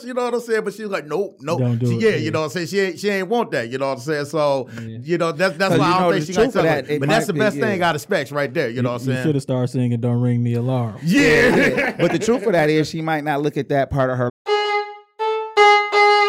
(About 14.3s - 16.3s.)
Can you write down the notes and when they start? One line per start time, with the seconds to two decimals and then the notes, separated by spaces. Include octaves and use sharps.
14.47 G#4
15.20 A4
15.57 G#4
15.93 G#4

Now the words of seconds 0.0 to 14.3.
You know what I'm saying? But she's like, nope, nope. Don't do She- it, yeah, yeah. you know what I'm saying. She ain't, she ain't want that. You know what I'm saying? So you know that's that's 'Cause why I don't think the she truth like of that, it. it But that's might the be- best yeah. thing out of specs right there. You know what I'm You saying? should have started singing "Don't Ring Me Alarm." yeah. but the truth of that is she might not look at that part of her